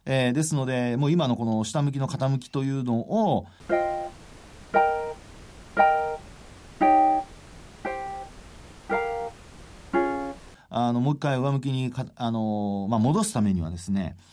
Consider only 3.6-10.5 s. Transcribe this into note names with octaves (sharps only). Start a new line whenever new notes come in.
F4 C5 D#5 G5
A#4 D#5 G5 A#5
A#4 D#5 G5 A#5
D#4 G4 C#5 G5
G4 C5 G5
G4 A#4 F5 A#5
C#4 F4 G#4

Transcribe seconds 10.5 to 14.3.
あの、もう一回上向きにか、あの、まあ、戻すためにはですね、